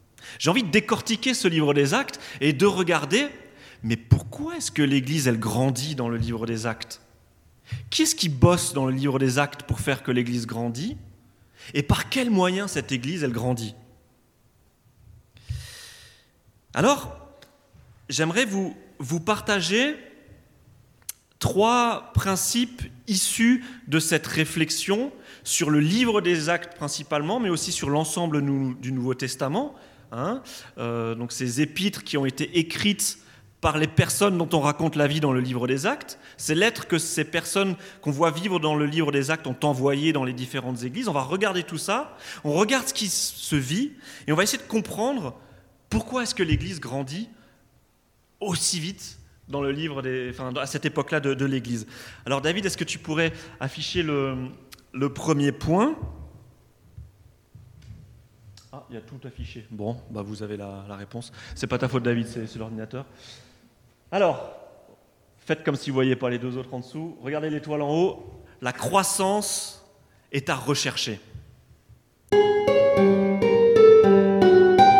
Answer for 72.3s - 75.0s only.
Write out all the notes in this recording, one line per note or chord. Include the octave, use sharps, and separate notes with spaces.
G#4
C#5
G3
A#4
A4
G3
F#4
G5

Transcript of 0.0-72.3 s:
J'ai envie de décortiquer ce livre des actes et de regarder, mais pourquoi est-ce que l'Église, elle grandit dans le livre des actes? Qui est-ce qui bosse dans le livre des actes pour faire que l'Église grandit? Et par quels moyens cette Église, elle grandit? Alors, j'aimerais vous, vous partager trois principes issus de cette réflexion sur le livre des actes principalement, mais aussi sur l'ensemble du Nouveau Testament, Hein. Euh, donc ces épîtres qui ont été écrites par les personnes dont on raconte la vie dans le livre des actes, ces lettres que ces personnes qu'on voit vivre dans le livre des actes ont envoyées dans les différentes églises. On va regarder tout ça, on regarde ce qui se vit, et on va essayer de comprendre pourquoi est-ce que l'église grandit aussi vite dans le livre des, à cette époque-là de, l'Église. Alors David, est-ce que tu pourrais afficher le, premier point? Ah, il y a tout affiché. Bon, bah vous avez la, la réponse. C'est pas ta faute, David, c'est l'ordinateur. Alors, faites comme si vous ne voyez pas les deux autres en dessous. Regardez l'étoile en haut. La croissance est à rechercher.